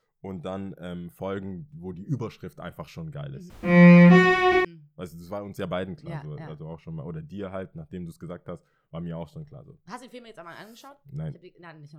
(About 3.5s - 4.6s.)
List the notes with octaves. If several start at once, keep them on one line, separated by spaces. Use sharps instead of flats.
F3
F#4